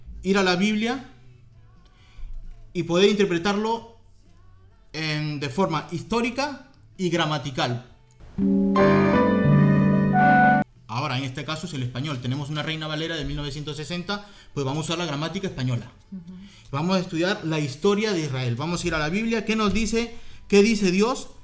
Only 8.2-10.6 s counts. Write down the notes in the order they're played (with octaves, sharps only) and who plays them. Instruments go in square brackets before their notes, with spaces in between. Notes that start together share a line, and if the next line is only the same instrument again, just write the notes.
[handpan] G3 C#4
[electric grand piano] G1 G4 C6 [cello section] D3 D#4 D5
[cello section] G2 [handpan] A3 C4 [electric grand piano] B4 D5
[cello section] F#2 D#5 [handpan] D3 G3
[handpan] G3
[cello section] A3 C4 D4 [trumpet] F#5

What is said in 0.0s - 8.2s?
ir a la Biblia y poder interpretarlo de forma histórica y gramatical.